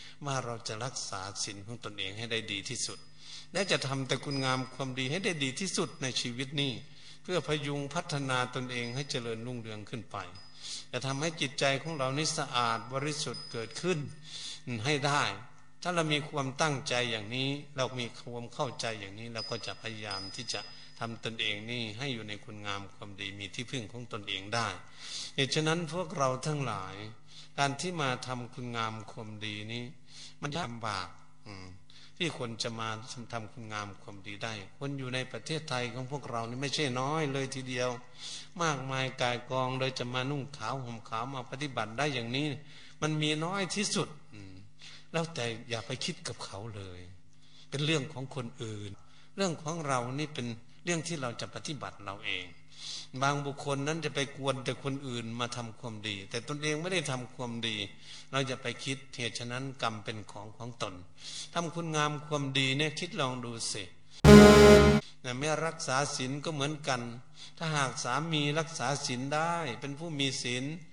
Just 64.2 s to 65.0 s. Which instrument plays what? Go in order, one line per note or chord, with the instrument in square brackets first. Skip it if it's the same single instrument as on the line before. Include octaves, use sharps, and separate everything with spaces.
[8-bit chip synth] D2 G#3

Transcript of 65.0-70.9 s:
แม่รักษาศีลก็เหมือนกันถ้าหากสามีรักษาศีลได้ เป็นผู้มีศีล